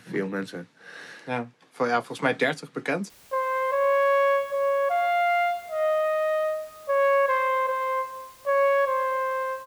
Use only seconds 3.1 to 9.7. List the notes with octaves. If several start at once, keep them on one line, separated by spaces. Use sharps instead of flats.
C5
C#5
C#5
F5
D#5
C#5
C5
C5
C#5
C5